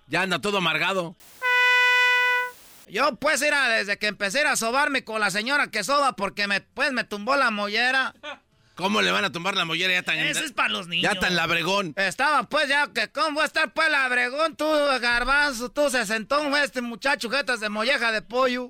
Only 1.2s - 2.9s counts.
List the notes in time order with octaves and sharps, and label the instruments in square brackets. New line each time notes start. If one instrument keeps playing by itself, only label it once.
[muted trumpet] B4